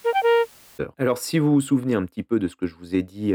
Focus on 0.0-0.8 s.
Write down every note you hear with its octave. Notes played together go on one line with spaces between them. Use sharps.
A#4
G5
A#4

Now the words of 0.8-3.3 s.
heures. Alors si vous vous souvenez un petit peu de ce que je vous ai dit